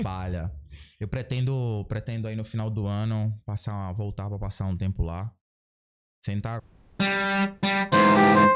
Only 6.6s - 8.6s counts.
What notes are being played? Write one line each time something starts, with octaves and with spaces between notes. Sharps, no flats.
G3
G3
G#2 E3 C5
G4
C5